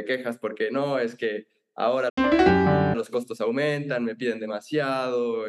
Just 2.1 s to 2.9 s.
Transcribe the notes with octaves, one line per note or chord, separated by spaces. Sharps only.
C4
D4
E4
F#4
F#2 G4
D3 G3